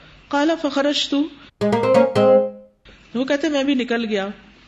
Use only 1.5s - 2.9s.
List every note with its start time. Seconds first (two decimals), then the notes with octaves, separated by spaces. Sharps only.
1.61 G#3
1.72 A#3
1.83 C4
1.94 A#3 C#4
2.15 G#3 C4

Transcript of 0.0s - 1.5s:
کالا فخرش تو